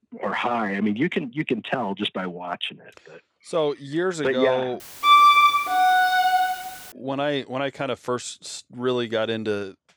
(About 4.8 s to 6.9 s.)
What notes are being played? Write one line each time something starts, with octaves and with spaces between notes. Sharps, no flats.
D6
F#5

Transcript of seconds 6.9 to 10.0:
when I when I kind of first really got into,